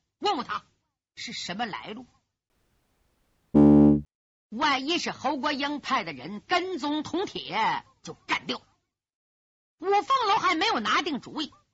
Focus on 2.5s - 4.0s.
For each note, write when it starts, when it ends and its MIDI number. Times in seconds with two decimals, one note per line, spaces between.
3.54 3.92 38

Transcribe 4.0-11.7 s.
万一是侯国英派的人跟踪铜铁，就干掉。五凤楼还没有拿定主意，